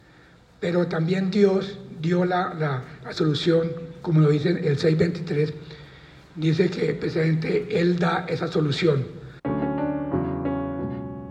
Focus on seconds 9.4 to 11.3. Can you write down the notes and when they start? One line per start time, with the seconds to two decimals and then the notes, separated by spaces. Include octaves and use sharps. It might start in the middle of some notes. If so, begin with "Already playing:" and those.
9.45 D2 D3 F#3 C#4
9.62 C#4
9.78 D4
10.11 E2 C#3 F#3
10.45 C#4
10.79 C#2 B2 F#3